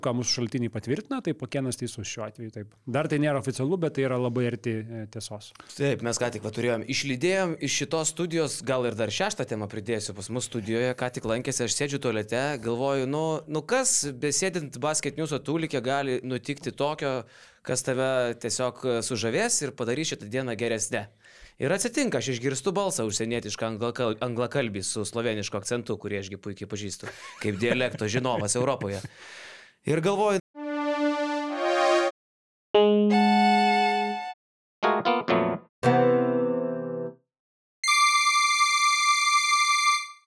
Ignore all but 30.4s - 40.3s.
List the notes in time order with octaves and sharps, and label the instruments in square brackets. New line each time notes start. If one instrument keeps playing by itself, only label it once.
[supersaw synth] D4
F4 C#5 D#5 G5
[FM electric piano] G#3
[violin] F#5 A5
[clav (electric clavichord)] G#3 A3 F4 F#4 G#4 A#4
A#3 B3 F4
F2 A#2 F#3 A3 B3
[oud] C3 E3 B3
[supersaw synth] D6 C7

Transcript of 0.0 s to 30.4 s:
ką mūsų šaltiniai patvirtina, tai Pakėnas teisus šiuo atveju. Taip. Dar tai nėra oficialu, bet tai yra labai arti e, tiesos. Taip, mes ką tik va, turėjom, išlydėjom iš šitos studijos, gal ir dar šeštą temą pridėsiu pas mus studijoje, ką tik lankėsi, aš sėdžiu tualete, galvoju, nu, nu kas, besėdint basket news tūlikė, gali nutikti tokio, kas tave tiesiog sužavės ir padarys šitą dieną geresnę. Ir atsitinka, aš išgirstu balsą užsienietišką anglakal- anglakalbį su slovenišku akcentu, kurį ašgi puikiai pažįstu, kaip dialekto žinovas Europoje. Ir galvoju,